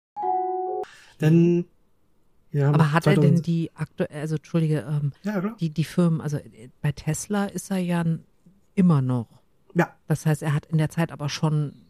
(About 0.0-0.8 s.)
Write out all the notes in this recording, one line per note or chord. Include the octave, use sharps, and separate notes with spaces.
G#5
F4 F#4 F#5
G#4 C5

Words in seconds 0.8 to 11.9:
Denn ja, aber hat er denn die aktuell, also entschuldige, ähm, ja, die die Firmen, also äh, bei Tesla ist er ja immer noch. Ja. Das heißt, er hat in der Zeit aber schon